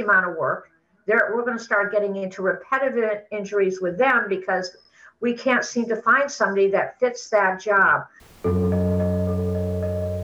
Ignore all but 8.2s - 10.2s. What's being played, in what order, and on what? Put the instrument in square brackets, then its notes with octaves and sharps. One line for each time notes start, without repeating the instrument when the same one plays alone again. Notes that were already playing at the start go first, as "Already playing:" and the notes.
[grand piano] F#2 [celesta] A4
[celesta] D#5
D#5
A4
D#5
D#5